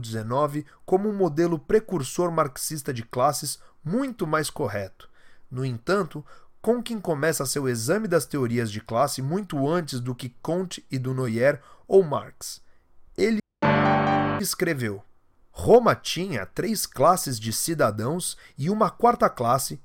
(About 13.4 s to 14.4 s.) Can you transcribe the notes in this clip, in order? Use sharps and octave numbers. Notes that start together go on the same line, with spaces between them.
G1 G2 D3 A3 D4 A5
G5
G5